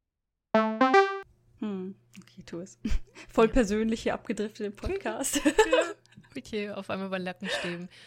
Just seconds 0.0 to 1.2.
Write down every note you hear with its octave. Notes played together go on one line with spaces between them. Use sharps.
A3
C4
G4